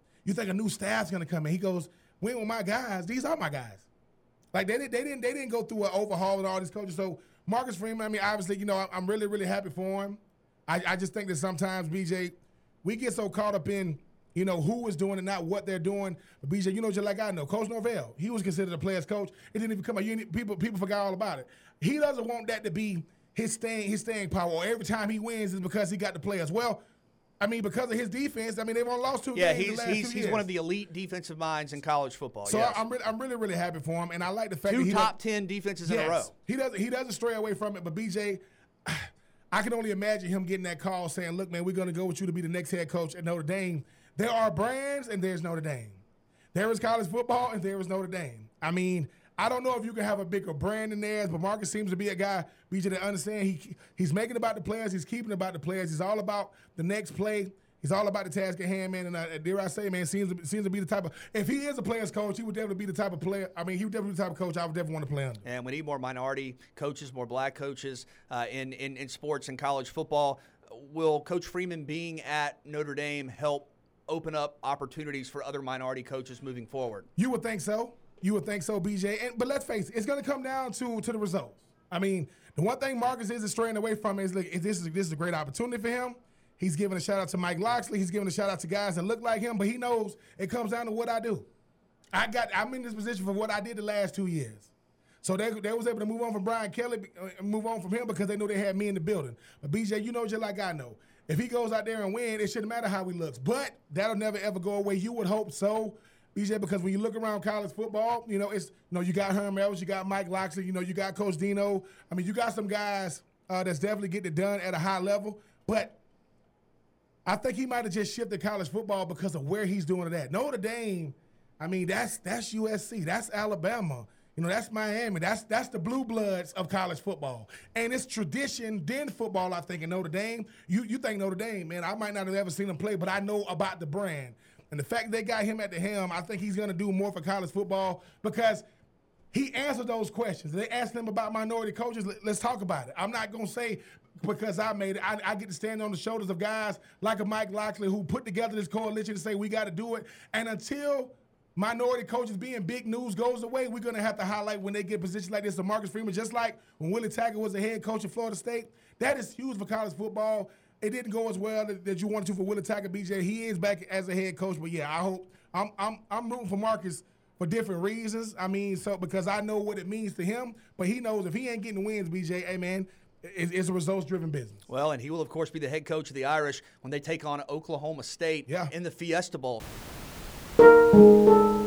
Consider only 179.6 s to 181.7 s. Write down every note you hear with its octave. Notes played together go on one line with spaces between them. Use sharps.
A#4
G#3
A4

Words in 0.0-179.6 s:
You think a new staff's gonna come in? He goes, we with my guys. These are my guys. Like they, didn't they didn't they didn't go through an overhaul with all these coaches. So Marcus Freeman, I mean, obviously, you know, I'm really really happy for him. I, I just think that sometimes BJ, we get so caught up in you know who is doing and not what they're doing. But BJ, you know, just like I know, Coach Norvell, he was considered a player's coach. It didn't even come out. You, people people forgot all about it. He doesn't want that to be his staying his staying power. Or every time he wins is because he got the players. Well. I mean, because of his defense, I mean, they've only lost two Yeah, games. he's last he's he's years. one of the elite defensive minds in college football. So yes. I'm really, I'm really really happy for him, and I like the fact that two he top does- ten defenses in a row. He doesn't he doesn't stray away from it. But BJ, I can only imagine him getting that call saying, "Look, man, we're going to go with you to be the next head coach at Notre Dame." There are brands, and there's Notre Dame. There is college football, and there is Notre Dame. I mean, I don't know if you can have a bigger brand than theirs, but Marcus seems to be a guy, BJ, that understand he he's making about the players, he's keeping about the players. He's all about the next play. He's all about the task at hand, man. And uh, dare I say, man, seems to, seems to be the type of if he is a player's coach, he would definitely be the type of player. I mean, he would definitely be the type of coach I would definitely want to play under. And we need more minority coaches, more black coaches uh, in, in in sports and college football. Will Coach Freeman being at Notre Dame help open up opportunities for other minority coaches moving forward? You would think so. You would think so, BJ. And but let's face it, it's going to come down to to the results. I mean, the one thing Marcus isn't straying away from is like, this is this is a great opportunity for him. He's giving a shout out to Mike Locksley. He's giving a shout out to guys that look like him, but he knows it comes down to what I do. I got I'm in this position for what I did the last two years. So they, they was able to move on from Brian Kelly, uh, move on from him because they knew they had me in the building. But BJ, you know just like I know, if he goes out there and win, it shouldn't matter how he looks. But that'll never ever go away. You would hope so, BJ, because when you look around college football, you know it's you know you got Herm Edwards, you got Mike Locksley, you know you got Coach Dino. I mean, you got some guys uh, that's definitely getting it done at a high level. But I think he might have just shifted college football because of where he's doing it at. Notre Dame, I mean, that's that's USC, that's Alabama. You know, that's Miami. That's that's the blue bloods of college football. And it's tradition then football, I think, in Notre Dame. You you think Notre Dame, man, I might not have ever seen him play, but I know about the brand. And the fact they got him at the helm, I think he's gonna do more for college football because he answered those questions. They asked him about minority coaches. Let's talk about it. I'm not gonna say because I made it. I, I, get to stand on the shoulders of guys like a Mike Locksley who put together this coalition to say we got to do it. And until minority coaches being big news goes away, we're going to have to highlight when they get positions like this to Marcus Freeman, just like when Willie Taggart was the head coach of Florida State. That is huge for college football. It didn't go as well that you wanted to for Willie Taggart, BJ. He is back as a head coach, but yeah, I hope I'm I'm I'm rooting for Marcus for different reasons. I mean, so because I know what it means to him, but he knows if he ain't getting wins, BJ, hey man, it's a results driven business. Well, and he will, of course, be the head coach of the Irish when they take on Oklahoma State yeah. in the Fiesta Bowl.